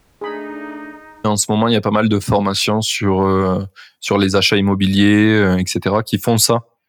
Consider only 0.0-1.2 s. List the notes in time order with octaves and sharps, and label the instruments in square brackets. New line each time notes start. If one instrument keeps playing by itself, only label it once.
[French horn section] A3 D4 [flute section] D#4 [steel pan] G#4 B5